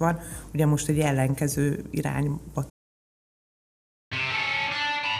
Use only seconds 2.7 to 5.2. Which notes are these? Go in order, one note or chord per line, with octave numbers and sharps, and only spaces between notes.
C3
C#4 A4
D4
A5 B5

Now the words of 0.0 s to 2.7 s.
van. Ugye most egy ellenkező irányba